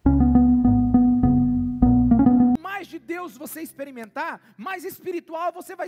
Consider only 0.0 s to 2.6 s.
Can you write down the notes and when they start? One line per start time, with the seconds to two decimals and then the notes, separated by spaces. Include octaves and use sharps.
0.05 C#2 C#3 C#4
0.20 B3
0.35 B3
0.64 G#1 G#2 B3
0.94 B3
1.23 F#1 F2 C#3 B3
1.82 A#1 A#2 B3
2.11 A#3
2.19 C#4
2.26 B3
2.40 B3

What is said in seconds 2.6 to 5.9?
mais de Deus você experimentar, mais espiritual você vai